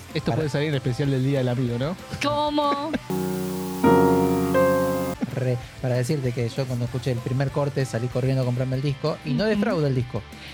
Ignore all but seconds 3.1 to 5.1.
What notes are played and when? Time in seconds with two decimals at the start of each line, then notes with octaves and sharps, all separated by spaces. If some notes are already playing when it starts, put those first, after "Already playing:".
Already playing: F#2 D#3 F#3
3.84 F2 C#3 F#3 A#4
4.54 C5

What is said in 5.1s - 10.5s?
Re- para decirte que yo cuando escuché el primer corte salí corriendo a comprarme el disco y no defraudo el disco.